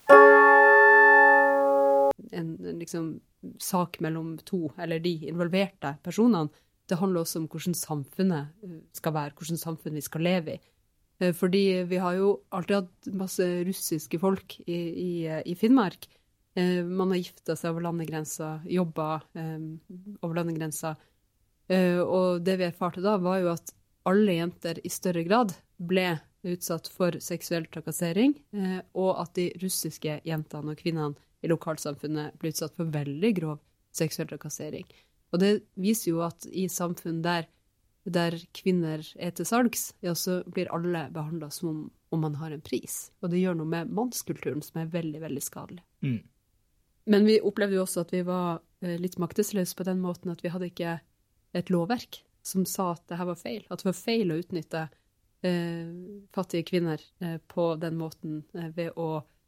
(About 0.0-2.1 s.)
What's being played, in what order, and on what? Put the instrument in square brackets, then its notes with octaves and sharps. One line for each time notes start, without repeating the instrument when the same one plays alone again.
[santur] C#4 G#4 [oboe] A5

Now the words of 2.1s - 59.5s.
en, en liksom, sak mellom to, eller de involverte personene. Det handler også om hvordan samfunnet eh, skal være, hvordan samfunn vi skal leve i. Fordi vi har jo alltid hatt masse russiske folk i, i, i Finnmark. Man har gifta seg over landegrensa, jobba over landegrensa. Eh, og det vi erfarte da, var jo at alle jenter i større grad ble utsatt for seksuell trakassering, eh, og at de russiske jentene og kvinnene i lokalsamfunnet ble utsatt for veldig grov seksuell trakassering. Og det viser jo at i samfunn der, der kvinner er til salgs, ja, så blir alle behandla som om, om, man har en pris. Og det gjør noe med mannskulturen som er veldig, veldig skadelig. Mm. Men vi opplevde jo også at vi var eh, litt maktesløse på den måten at vi hadde ikke et lovverk som sa at det her var feil. At det var feil å utnytte eh, fattige kvinner eh, på den måten eh, ved, å,